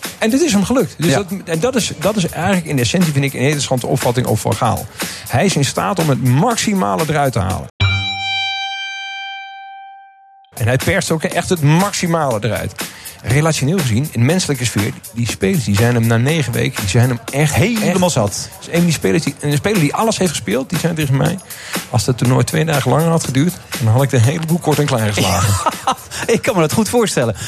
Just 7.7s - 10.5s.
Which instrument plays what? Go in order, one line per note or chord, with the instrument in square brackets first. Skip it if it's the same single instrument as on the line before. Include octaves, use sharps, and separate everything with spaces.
[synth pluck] G2 D#6 F6 [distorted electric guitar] G5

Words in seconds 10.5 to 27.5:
En hij perst ook echt het maximale eruit. Relationeel gezien, in menselijke sfeer, die spelers die zijn hem na negen weken, die zijn hem echt Helemaal echt- zat. Dus een van die spelers die, een speler die alles heeft gespeeld, die zei tegen mij: Als het toernooi twee dagen langer had geduurd, dan had ik de hele boel kort en klein geslagen. Ik kan me dat goed voorstellen.